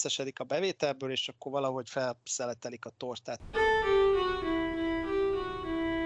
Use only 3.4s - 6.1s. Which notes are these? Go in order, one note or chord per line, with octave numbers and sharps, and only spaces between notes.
A4
G4
F#4
E4
E4
G4
F#4
E4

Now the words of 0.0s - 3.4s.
részesedik a bevételből, és akkor valahogy felszeletelik a tortát.